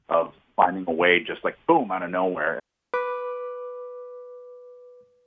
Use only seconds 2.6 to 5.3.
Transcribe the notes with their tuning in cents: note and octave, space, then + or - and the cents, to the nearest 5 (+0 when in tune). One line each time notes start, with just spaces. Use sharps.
B4 +0 D6 +0